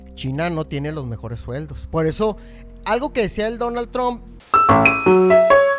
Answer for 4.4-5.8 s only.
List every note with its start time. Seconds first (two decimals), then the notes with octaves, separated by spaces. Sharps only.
4.54 E6
4.69 A1
4.85 D#7
5.06 F#3
5.30 E5
5.50 C#5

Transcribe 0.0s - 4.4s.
China no tiene los mejores sueldos. Por eso, algo que decía el Donald Trump,